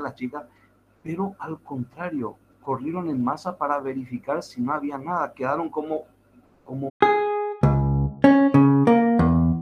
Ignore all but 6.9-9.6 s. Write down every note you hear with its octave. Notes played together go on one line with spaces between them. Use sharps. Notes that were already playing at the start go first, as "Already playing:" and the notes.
G#4
C#2
C#4
C#3
A#3
E2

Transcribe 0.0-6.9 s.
las chicas, pero al contrario, corrieron en masa para verificar si no había nada, quedaron como, como